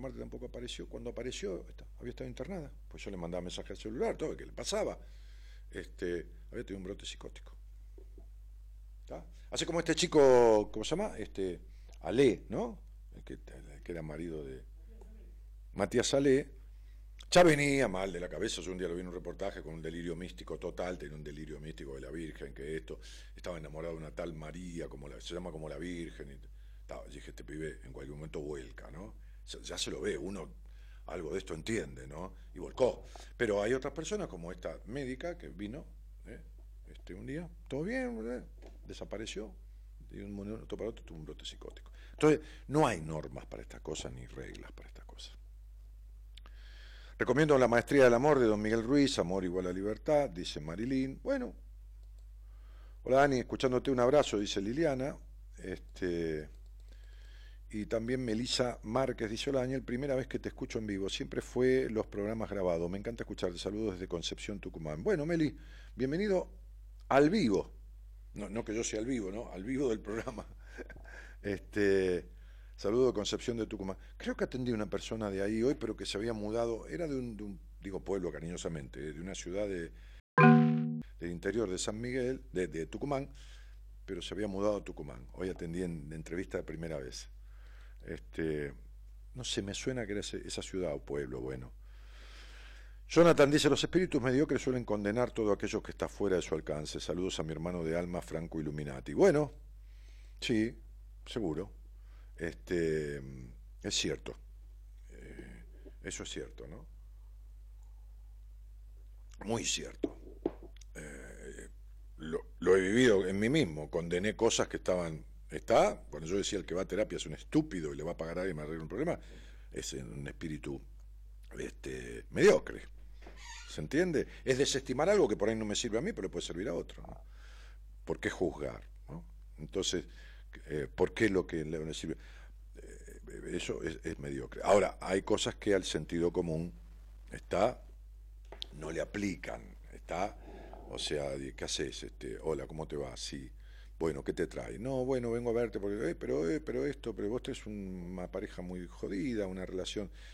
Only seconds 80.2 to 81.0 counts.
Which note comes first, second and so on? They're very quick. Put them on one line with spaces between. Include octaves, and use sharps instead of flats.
D#3 G4 A#3